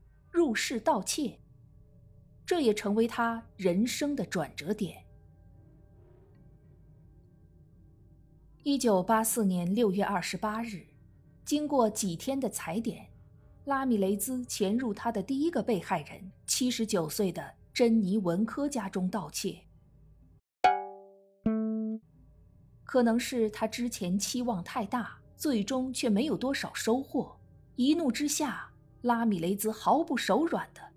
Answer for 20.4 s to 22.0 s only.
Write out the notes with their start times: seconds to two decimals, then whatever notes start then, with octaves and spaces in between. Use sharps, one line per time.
20.64 G3 F#5 G#5
21.46 A3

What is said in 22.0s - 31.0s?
可能是他之前期望太大，最终却没有多少收获。一怒之下，拉米雷兹毫不手软地